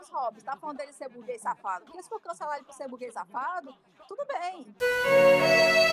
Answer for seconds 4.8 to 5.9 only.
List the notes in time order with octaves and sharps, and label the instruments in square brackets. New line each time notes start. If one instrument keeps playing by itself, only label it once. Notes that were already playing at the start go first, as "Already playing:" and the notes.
Already playing: [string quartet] B4
D3 F#3 A#3 C#5
E5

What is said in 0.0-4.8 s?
os hobbies. Tá falando dele ser burguês safado. Porque se for cancelar ele por ser burguês safado, tudo bem.